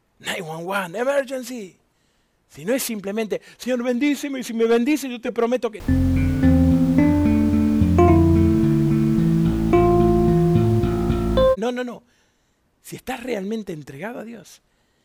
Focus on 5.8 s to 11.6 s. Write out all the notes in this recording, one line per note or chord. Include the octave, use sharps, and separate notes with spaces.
F1 C4
D3
E2 C4
E2
F2 D4
A3
A3
F2
F4
D3 E4
A3
D3
A3
E3
A1
A1 F4
A1
E3
A2
A1
A1
C5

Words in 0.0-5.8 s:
911, emergency, si no es simplemente, Señor, bendíceme y si me bendice yo te prometo que...